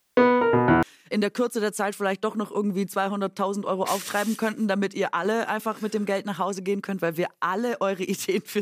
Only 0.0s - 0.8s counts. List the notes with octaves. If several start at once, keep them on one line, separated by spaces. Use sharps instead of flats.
B3
A#4
B2
E2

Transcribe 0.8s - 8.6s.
in der Kürze der Zeit vielleicht doch noch irgendwie 200.000 Euro auftreiben könnten, damit ihr alle einfach mit dem Geld nach Hause gehen könnt, weil wir alle eure Ideen für